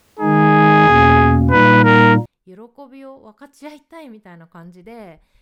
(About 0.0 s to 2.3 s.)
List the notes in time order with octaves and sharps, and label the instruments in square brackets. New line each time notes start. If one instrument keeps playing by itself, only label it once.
[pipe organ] D#3 G#3 D#4 [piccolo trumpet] G#4
[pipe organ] E2 B2 A#3 C#4
[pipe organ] A#2 G3 A#3 D#4 [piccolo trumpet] B4
[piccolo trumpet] A#4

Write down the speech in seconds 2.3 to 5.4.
喜びを分かち合いたいみたいな感じで